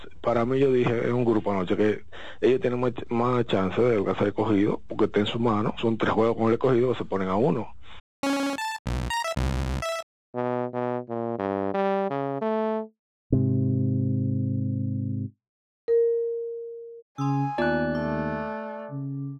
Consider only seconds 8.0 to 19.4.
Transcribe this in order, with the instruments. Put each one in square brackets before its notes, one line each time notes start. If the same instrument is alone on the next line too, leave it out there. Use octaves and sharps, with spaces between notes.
[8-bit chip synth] C#4
A5
B1
A#5
E5
C2
E5
[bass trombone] B2
B2
A#2
G2
G3
C#3
A3
[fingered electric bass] G#2 C3
[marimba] A#4
[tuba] C#3 [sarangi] G#5 [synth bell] C6 D#6 E6
[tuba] D#2 [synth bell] B3 F4 A5 [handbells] D5 F#6
[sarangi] A3 [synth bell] D6
[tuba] C#3